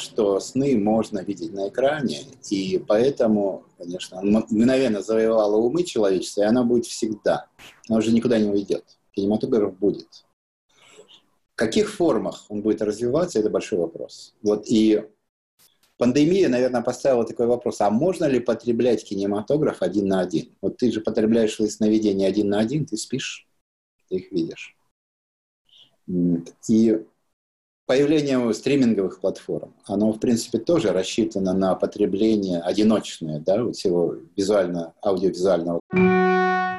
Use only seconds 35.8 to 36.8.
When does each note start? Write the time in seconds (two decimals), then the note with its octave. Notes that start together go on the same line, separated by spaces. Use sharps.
35.93 F#3 F#4 D7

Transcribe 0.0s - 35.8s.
что сны можно видеть на экране, и поэтому, конечно, мгновенно завоевало умы человечества, и оно будет всегда. Оно уже никуда не уйдет. Кинематограф будет. В каких формах он будет развиваться, это большой вопрос. Вот и пандемия, наверное, поставила такой вопрос, а можно ли потреблять кинематограф один на один? Вот ты же потребляешь свои сновидения один на один, ты спишь, ты их видишь. И появление стриминговых платформ, оно, в принципе, тоже рассчитано на потребление одиночное, да, всего визуально, аудиовизуального